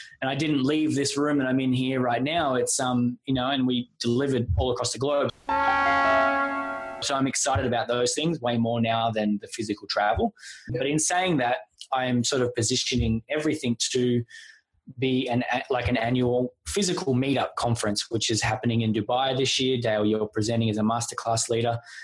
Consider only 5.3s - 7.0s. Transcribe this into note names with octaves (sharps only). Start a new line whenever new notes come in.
C#4 A5
G5
F5
E5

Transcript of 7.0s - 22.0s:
So I'm excited about those things way more now than the physical travel. But in saying that, I'm sort of positioning everything to be an like an annual physical meetup conference, which is happening in Dubai this year. Dale, you're presenting as a masterclass leader,